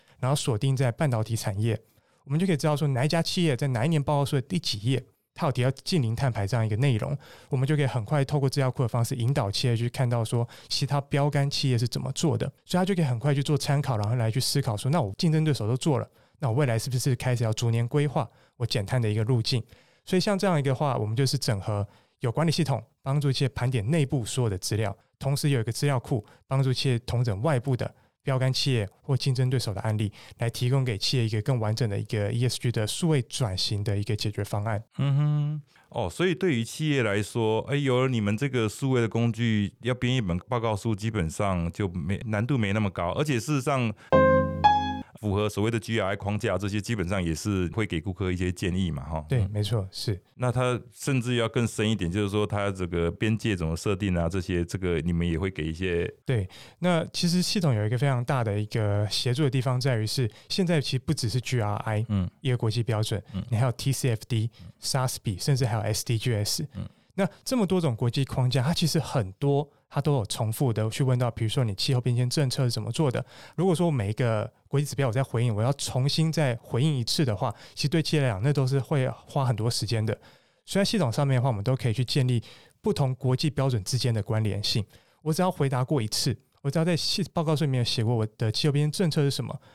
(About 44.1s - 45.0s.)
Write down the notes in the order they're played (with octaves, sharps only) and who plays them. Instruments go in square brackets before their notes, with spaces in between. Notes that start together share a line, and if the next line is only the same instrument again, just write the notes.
[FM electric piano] F2 D#3 G#3 C4 [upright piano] C5
[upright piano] G#5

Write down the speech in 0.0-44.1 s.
然后锁定在半导体产业，我们就可以知道说哪一家企业在哪一年报告书的第几页。它有提到近零碳排这样一个内容，我们就可以很快透过资料库的方式引导企业去看到说其他标杆企业是怎么做的，所以它就可以很快去做参考，然后来去思考说，那我竞争对手都做了，那我未来是不是开始要逐年规划我减碳的一个路径？所以像这样一个话，我们就是整合有管理系统，帮助企业盘点内部所有的资料，同时有一个资料库帮助企业同整外部的。标杆企业或竞争对手的案例，来提供给企业一个更完整的一个 ESG 的数位转型的一个解决方案。嗯哼，哦，所以对于企业来说，哎，有了你们这个数位的工具，要编一本报告书，基本上就没难度没那么高，而且事实上